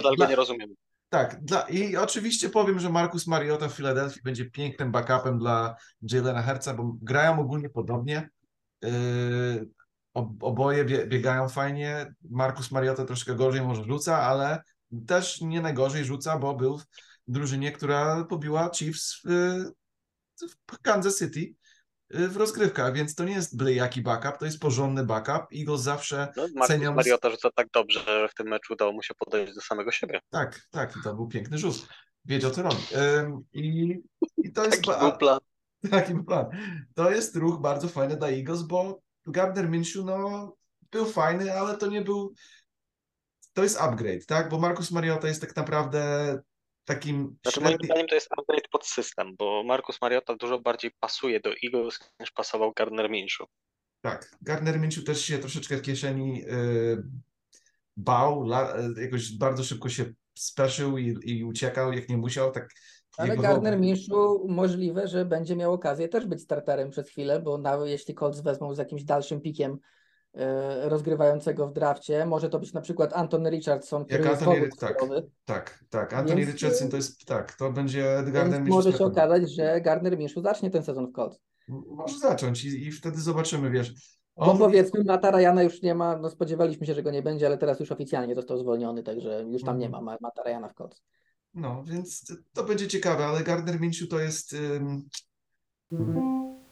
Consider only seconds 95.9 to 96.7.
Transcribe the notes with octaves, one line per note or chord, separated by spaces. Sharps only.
E3
A2
E3
C4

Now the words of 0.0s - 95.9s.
nadal dla, go nie rozumiemy. Tak, dla, i oczywiście powiem, że Marcus Mariota w Filadelfii będzie pięknym backupem dla Jalena Herca, bo grają ogólnie podobnie. Yy, ob- oboje bie, biegają fajnie. Marcus Mariota troszkę gorzej może rzuca, ale też nie najgorzej rzuca, bo był w drużynie, która pobiła Chiefs w, w Kansas City w rozgrywkach, więc to nie jest byle jaki backup, to jest porządny backup. Eagles zawsze No, Marcus cenią... Mariota rzuca tak dobrze, że w tym meczu udało mu się podejść do samego siebie. Tak, tak, to był piękny rzut. Wiedział, co robi. I, i to jest... Taki był plan. Taki był plan. To jest ruch bardzo fajny dla Eagles, bo Gardner Minshew, no, był fajny, ale to nie był... To jest upgrade, tak? Bo Marcus Mariota jest tak naprawdę takim Znaczy moim zdaniem to jest upgrade pod system, bo Marcus Mariota dużo bardziej pasuje do Eagles niż pasował Gardner Minshew. Tak, Gardner Minshew też się troszeczkę w kieszeni y, bał, la, jakoś bardzo szybko się speszył i, i uciekał, jak nie musiał, tak Ale Gardner Minshew możliwe, że będzie miał okazję też być starterem przez chwilę, bo na, jeśli Colts wezmą z jakimś dalszym pikiem rozgrywającego w drafcie. Może to być na przykład Anton Richardson, który Jak jest Anthony- ogóle tak. Tak, tak. Anthony Więc, Richardson to jest, tak, to będzie Gardner Minshew może się okazać, że Gardner Minshew zacznie ten sezon w Colts. Może zacząć i, i wtedy zobaczymy, wiesz. Bo On, powiedzmy, Mata Ryana już nie ma, no spodziewaliśmy się, że go nie będzie, ale teraz już oficjalnie został zwolniony, także już tam nie ma Mhm. Ma- Mata Ryana w Colts. no, więc to będzie ciekawe, ale Gardner Minshew to jest